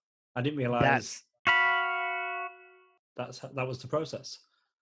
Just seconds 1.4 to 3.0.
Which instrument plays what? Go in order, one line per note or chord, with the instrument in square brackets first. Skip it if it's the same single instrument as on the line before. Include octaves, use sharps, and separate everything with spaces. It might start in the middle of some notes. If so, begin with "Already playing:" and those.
[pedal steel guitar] F#4 F5 B5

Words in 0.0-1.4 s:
I didn't realize that's,